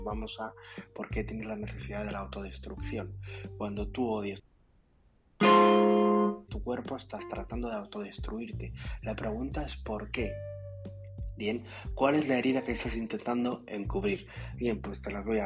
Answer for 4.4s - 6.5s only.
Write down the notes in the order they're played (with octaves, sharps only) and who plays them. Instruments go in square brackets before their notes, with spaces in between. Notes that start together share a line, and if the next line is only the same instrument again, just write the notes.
[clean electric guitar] G#3 F4 C5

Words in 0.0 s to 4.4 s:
vamos a por qué tienes la necesidad de la autodestrucción. Cuando tú odias